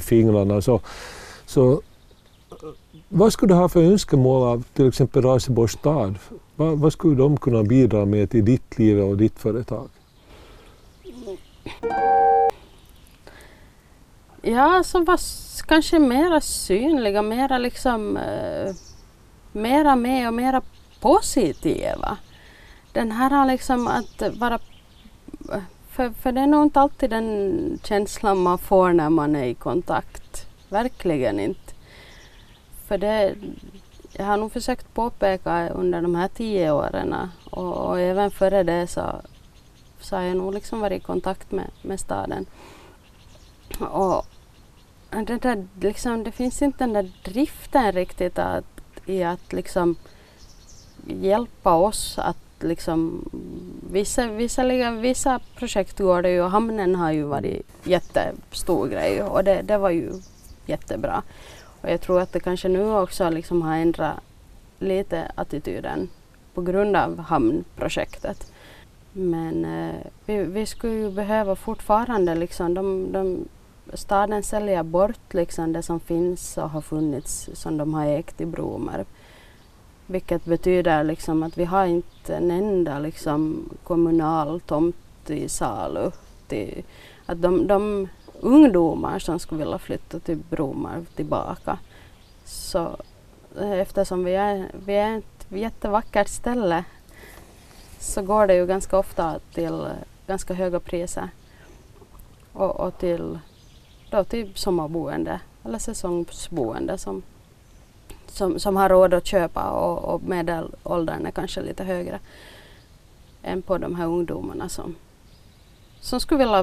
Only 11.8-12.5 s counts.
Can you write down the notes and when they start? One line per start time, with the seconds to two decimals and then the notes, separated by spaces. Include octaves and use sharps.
11.83 A#4
11.90 G5
11.97 C#5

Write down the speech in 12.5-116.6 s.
Ja, alltså, som var kanske mera synliga, mera liksom eh, mera med och mera positiva. Den här liksom att vara för, för det är nog inte alltid den känslan man får när man är i kontakt. Verkligen inte. För det, jag har nog försökt påpeka under de här tio åren och, och även före det så, så har jag nog liksom varit i kontakt med, med staden. Och det, där, liksom, det finns inte den där driften riktigt att, i att liksom hjälpa oss att liksom vissa, vissa, vissa projekt går det ju och hamnen har ju varit jättestor grej och det, det var ju jättebra. Och jag tror att det kanske nu också liksom har ändrat lite attityden på grund av hamnprojektet. Men eh, vi, vi, skulle ju behöva fortfarande liksom, de, de, staden säljer bort liksom det som finns och har funnits som de har ägt i Bromarv. Vilket betyder liksom att vi har inte en enda liksom kommunal tomt i salu. Till, att de, de ungdomar som skulle vilja flytta till Bromarv tillbaka. Så eh, eftersom vi är, vi är ett jättevackert ställe så går det ju ganska ofta till eh, ganska höga priser. Och, och till, då till sommarboende eller säsongsboende som, som, som har råd att köpa och, och medelåldern är kanske lite högre än på de här ungdomarna som, som skulle vilja